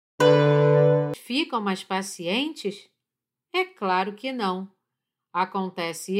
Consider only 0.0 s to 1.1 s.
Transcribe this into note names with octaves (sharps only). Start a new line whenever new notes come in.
D3 B4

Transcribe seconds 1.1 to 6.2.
ficam mais pacientes? É claro que não. Acontece